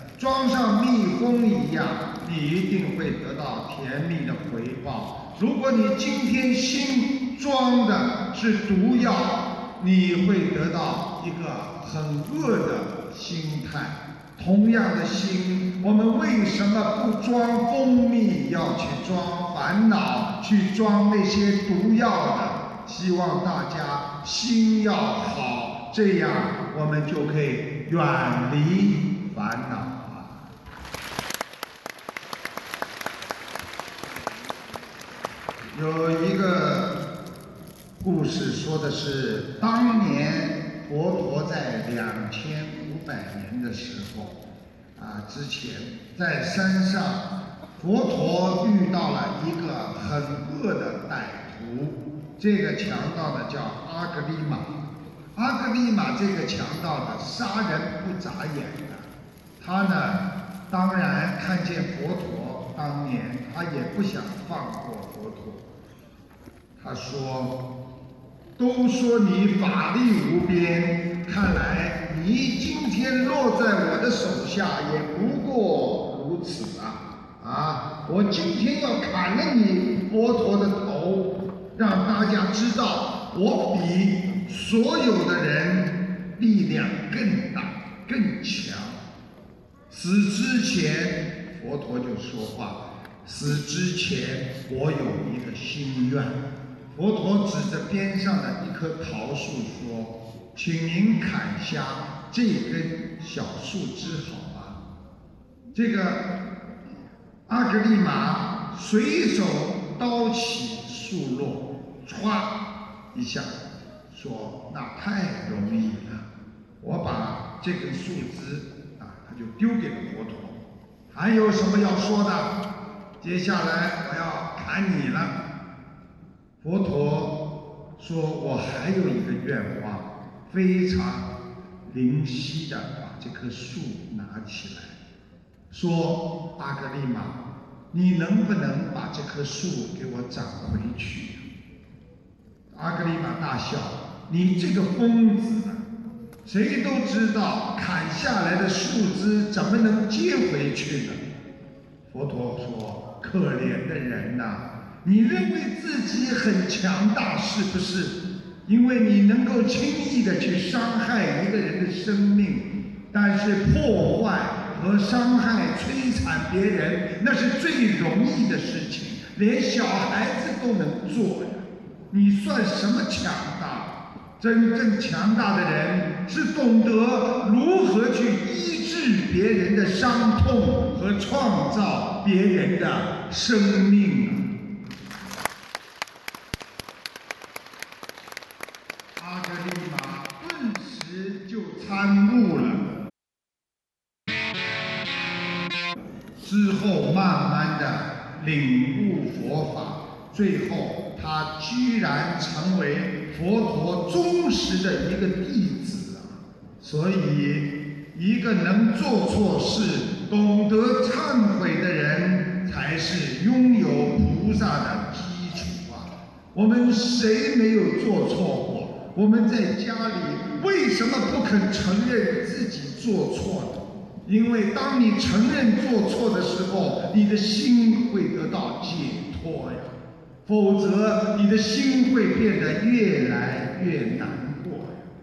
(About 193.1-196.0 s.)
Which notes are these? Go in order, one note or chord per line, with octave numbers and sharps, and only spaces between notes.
A3 D#4
F#3 A3
F3 C#4
F4 C5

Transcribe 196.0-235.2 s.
之后慢慢的领悟佛法，最后他居然成为佛陀忠实的一个弟子啊！所以，一个能做错事、懂得忏悔的人，才是拥有菩萨的基础啊！我们谁没有做错过？我们在家里为什么不肯承认自己做错呢？因为当你承认做错的时候，你的心会得到解脱呀，否则你的心会变得越来越难过呀。